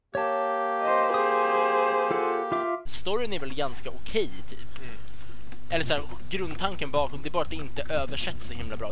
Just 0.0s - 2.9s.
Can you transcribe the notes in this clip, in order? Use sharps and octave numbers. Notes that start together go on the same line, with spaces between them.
A#3 G4 C#5 A5
C5 D#5
G#4 C5 D#6
F4 A4 F#5
F4 E5 D6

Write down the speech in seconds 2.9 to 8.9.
Storyn är väl ganska okej typ. Mm. Eller så här, grundtanken bakom, det är bara att det inte översätts så himla bra.